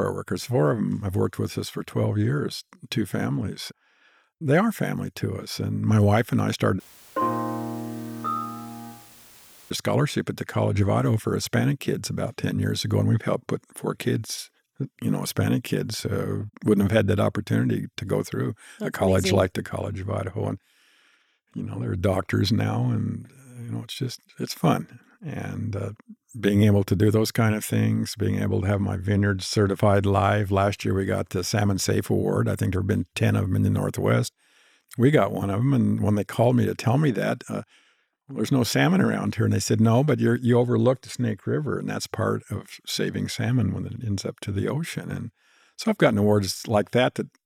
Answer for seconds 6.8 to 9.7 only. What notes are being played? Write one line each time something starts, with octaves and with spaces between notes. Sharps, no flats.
A#2 D#4 C5 C6
D#6 E6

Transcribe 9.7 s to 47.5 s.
a scholarship at the College of Idaho for Hispanic kids about 10 years ago, and we've helped put four kids, you know, Hispanic kids uh, wouldn't have had that opportunity to go through That's a college amazing. like the College of Idaho. And, you know, they're doctors now, and, you know, it's just, it's fun. And uh, being able to do those kind of things, being able to have my vineyard certified live. Last year we got the Salmon Safe Award. I think there have been 10 of them in the Northwest we got one of them. And when they called me to tell me that, uh, there's no salmon around here. And they said, no, but you you overlooked Snake River, and that's part of saving salmon when it ends up to the ocean. And so I've gotten awards like that that